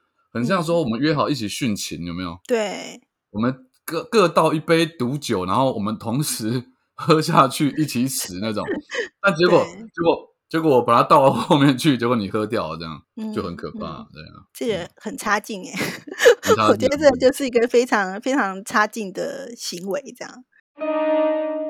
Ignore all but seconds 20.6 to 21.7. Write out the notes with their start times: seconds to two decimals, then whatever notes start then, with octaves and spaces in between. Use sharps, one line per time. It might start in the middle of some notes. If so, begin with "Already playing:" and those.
20.81 D4 D#4 D#5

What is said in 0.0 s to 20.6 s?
很像说我们约好一起殉情，有没有？对，我们各各倒一杯毒酒，然后我们同时 喝下去，一起死那种。但结果结果结果我把它倒到后面去，结果你喝掉了，这样嗯就很可怕，嗯对啊。这个很差劲哎、我觉得这就是一个非常非常差劲的行为，这样。